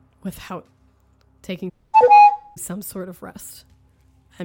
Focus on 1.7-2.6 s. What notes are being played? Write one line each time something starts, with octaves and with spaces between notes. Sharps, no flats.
A5
B4
G#5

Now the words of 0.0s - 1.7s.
without taking